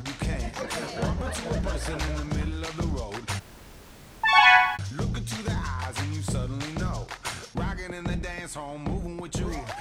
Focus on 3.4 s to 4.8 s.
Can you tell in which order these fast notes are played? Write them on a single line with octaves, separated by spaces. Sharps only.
A5 C#6 F#5 G#5 B5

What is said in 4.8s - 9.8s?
Look into their eyes and you suddenly know. rockin in the dance hall, movin with you.